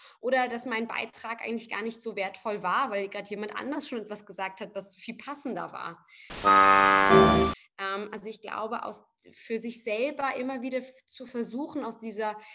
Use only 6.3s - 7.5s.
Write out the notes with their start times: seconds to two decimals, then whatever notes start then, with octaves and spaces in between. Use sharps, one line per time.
6.45 G2 D#6
7.10 A1 D#2 D6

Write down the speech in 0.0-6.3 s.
Oder dass mein Beitrag eigentlich gar nicht so wertvoll war, weil gerade jemand anders schon etwas gesagt hat, was viel passender war.